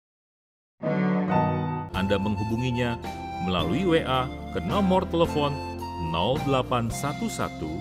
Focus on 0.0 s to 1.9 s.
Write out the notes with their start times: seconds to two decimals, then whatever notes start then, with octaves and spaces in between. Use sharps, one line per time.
0.83 D3 F#3 B3 D#4
1.28 G2 B2 D#3 D#5 F#5 A5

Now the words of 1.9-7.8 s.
Anda menghubunginya melalui WA ke nomor telepon 0811